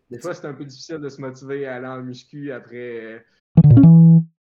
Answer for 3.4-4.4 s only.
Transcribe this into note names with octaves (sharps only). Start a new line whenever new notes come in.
E3
D3
A#2
C#4
E3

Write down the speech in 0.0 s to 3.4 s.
Des fois, c'est un peu difficile de se motiver à aller en muscu après euh,